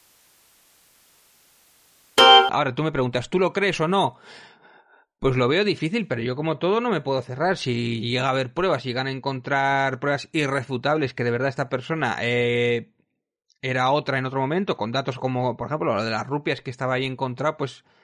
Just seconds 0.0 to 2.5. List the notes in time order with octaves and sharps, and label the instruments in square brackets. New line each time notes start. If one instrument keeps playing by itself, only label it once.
[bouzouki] C4 G4 [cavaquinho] A#4 [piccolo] G7